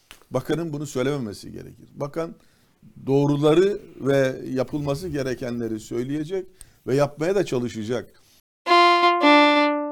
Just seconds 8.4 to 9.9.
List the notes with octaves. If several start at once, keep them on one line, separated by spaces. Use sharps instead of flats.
F4
D4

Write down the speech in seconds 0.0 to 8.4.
bakanın bunu söylememesi gerekir. Bakan doğruları ve yapılması gerekenleri söyleyecek ve yapmaya da çalışacak.